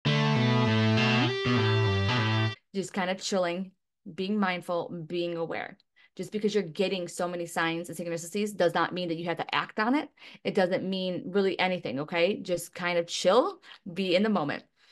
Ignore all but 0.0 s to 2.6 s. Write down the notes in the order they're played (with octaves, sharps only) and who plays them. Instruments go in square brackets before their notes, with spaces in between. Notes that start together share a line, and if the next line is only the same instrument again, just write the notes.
[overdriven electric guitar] D3 [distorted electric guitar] A3
[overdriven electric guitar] B2
A2
B2
[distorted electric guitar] G4
[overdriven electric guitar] B2
A2
G2
B2
A2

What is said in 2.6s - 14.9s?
Just kind of chilling being mindful being aware. Just because you're getting so many signs and synchronicities does not mean that you have to act on it. It doesn't mean really anything okay? Just kind of chill be in the moment.